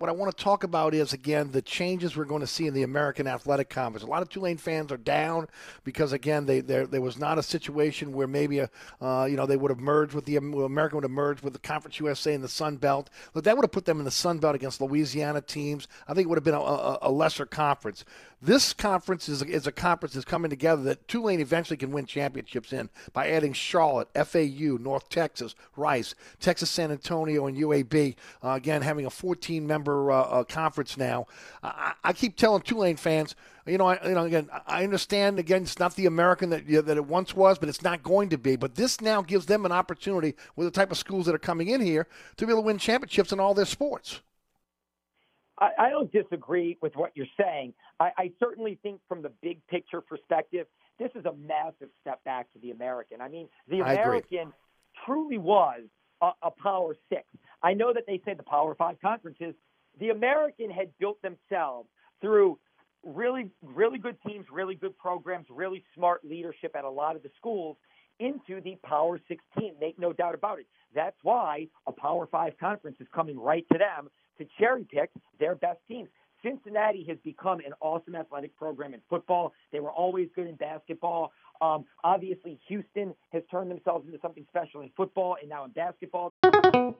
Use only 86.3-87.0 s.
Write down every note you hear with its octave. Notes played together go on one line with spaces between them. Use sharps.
F#4
G#4
F#4
B3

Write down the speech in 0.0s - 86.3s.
What I want to talk about is again the changes we're going to see in the American Athletic Conference. A lot of Tulane fans are down because again, they there there was not a situation where maybe a uh, you know they would have merged with the American would have merged with the Conference USA and the Sun Belt. Look, that would have put them in the Sun Belt against Louisiana teams. I think it would have been a, a, a lesser conference. This conference is a, is a conference that's coming together that Tulane eventually can win championships in by adding Charlotte, FAU, North Texas, Rice, Texas San Antonio, and UAB. Uh, again, having a 14 member uh, uh, conference now. I, I keep telling Tulane fans, you know, I, you know, again, I understand. Again, it's not the American that that it once was, but it's not going to be. But this now gives them an opportunity with the type of schools that are coming in here to be able to win championships in all their sports. I, I don't disagree with what you're saying. I, I certainly think, from the big picture perspective, this is a massive step back to the American. I mean, the American truly was a, a Power Six. I know that they say the Power Five conferences. The American had built themselves through really, really good teams, really good programs, really smart leadership at a lot of the schools into the Power 16. Make no doubt about it. That's why a Power 5 conference is coming right to them to cherry pick their best teams. Cincinnati has become an awesome athletic program in football. They were always good in basketball. Um, obviously, Houston has turned themselves into something special in football, and now in basketball,